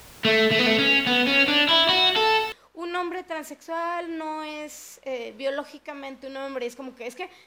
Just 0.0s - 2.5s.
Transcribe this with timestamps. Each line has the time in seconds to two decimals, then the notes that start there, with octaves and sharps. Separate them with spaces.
0.25 A3
0.51 A3
0.59 B3
0.66 A3
0.79 C#4
1.06 B3
1.27 C#4
1.48 D4
1.69 E4
1.89 F#4
2.16 A4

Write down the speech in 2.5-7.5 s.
un hombre transexual no es eh, biológicamente un hombre. Es como que, es que